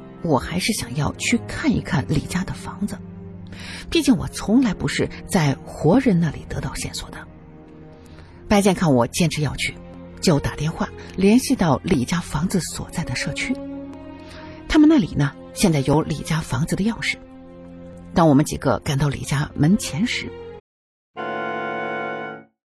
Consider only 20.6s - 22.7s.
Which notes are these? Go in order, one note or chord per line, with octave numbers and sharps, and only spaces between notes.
D#2 A2 C#4 F4 B4 F#5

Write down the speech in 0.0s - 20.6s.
我还是想要去看一看李家的房子。毕竟我从来不是在活人那里得到线索的。白健看我坚持要去。就打电话联系到李家房子所在的社区，他们那里呢，现在有李家房子的钥匙。当我们几个赶到李家门前时，